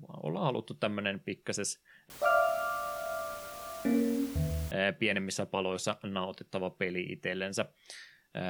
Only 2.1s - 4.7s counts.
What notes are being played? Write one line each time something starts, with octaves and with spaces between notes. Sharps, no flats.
D5 E5 F5 D6 F6
A#3 C#4
D#2